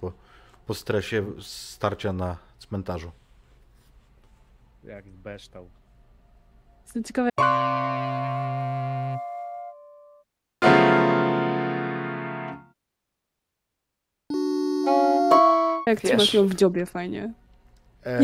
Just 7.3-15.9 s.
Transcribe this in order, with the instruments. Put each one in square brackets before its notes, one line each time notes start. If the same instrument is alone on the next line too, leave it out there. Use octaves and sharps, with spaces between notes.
[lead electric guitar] C3 [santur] D5 C6 [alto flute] F5 [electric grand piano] C#6 F#6
[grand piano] C#3 F3 F#3 A3 B3 F4
[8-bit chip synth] D4 F#4
[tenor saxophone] C#4 [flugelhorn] F5
[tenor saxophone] E4 [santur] C#6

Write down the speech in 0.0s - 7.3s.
po, po stresie starcia na cmentarzu. Jak beształ. Ciekawa,